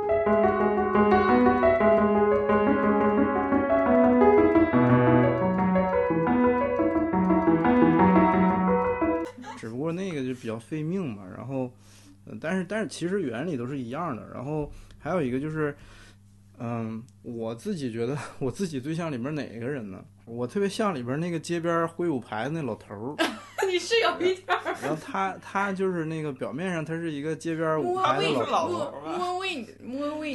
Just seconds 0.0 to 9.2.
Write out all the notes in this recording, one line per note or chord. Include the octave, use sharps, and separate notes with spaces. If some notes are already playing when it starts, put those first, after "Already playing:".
Already playing: G#4
E5
G#3
F#4
G#3
F#4
G#3
F#4
B3
F#4
E5
G#3
G#3
G#4
C#5
G#3
C#4
G#3
G#3
C#4
F#4
C#4
E5
B3
B3
G#4
E4
E4
B2
B2
E4
C#5
F#3
F#3
C#5
B4
E3
B3
B4
C#5
E4
E4
F#3
E4
E3
B3
E3
F#3
E4
F#3
F#3
B4
B4
E4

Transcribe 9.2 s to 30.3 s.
只不过那个就比较费命嘛。然后，但是但是其实原理都是一样的。然后还有一个就是，嗯，我自己觉得 我自己最像里面哪一个人呢？我特别像里边那个街边挥舞牌的那老头儿。你是有一点儿。然后他他就是那个表面上他是一个街边舞牌的老头儿，Moon Wind。